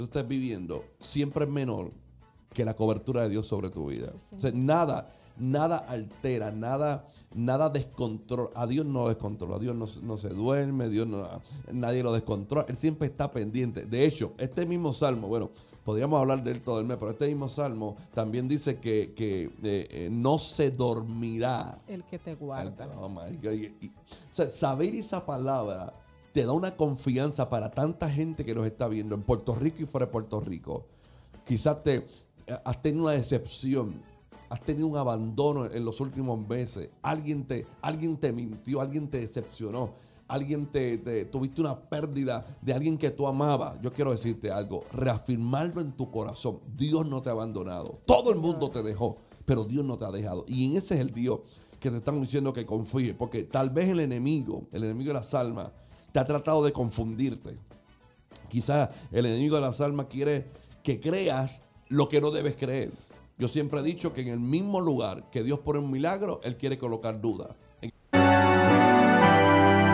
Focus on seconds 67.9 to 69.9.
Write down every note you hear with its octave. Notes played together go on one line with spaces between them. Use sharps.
G2 F#3 C#4 F#5 A5
A2 F#3 B3 D4
G2 E3 G3 D4 G5 B5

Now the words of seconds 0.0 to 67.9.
estés viviendo, siempre es menor que la cobertura de Dios sobre tu vida. nada, nada altera, nada, nada descontrola. A Dios no descontrola, a Dios no, se duerme, Dios no, nadie lo descontrola, Él siempre está pendiente. De hecho, este mismo salmo, bueno, podríamos hablar de él todo el mes, pero este mismo salmo también dice que, eh, eh, no se dormirá. El que te guarda. o sea, saber esa palabra te da una confianza para tanta gente que nos está viendo en Puerto Rico y fuera de Puerto Rico. Quizás te has tenido una decepción has tenido un abandono en los últimos meses, alguien te, alguien te mintió, alguien te decepcionó, alguien te, tuviste una pérdida de alguien que tú amabas, yo quiero decirte algo, reafirmarlo en tu corazón. Dios no te ha abandonado. Todo el mundo te dejó, pero Dios no te ha dejado. Y en ese es el Dios que te estamos diciendo que confíe, porque tal vez el enemigo, el enemigo de las almas, te ha tratado de confundirte. Quizás el enemigo de las almas quiere que creas lo que no debes creer. Yo siempre he dicho que en el mismo lugar que Dios pone un milagro, Él quiere colocar duda. En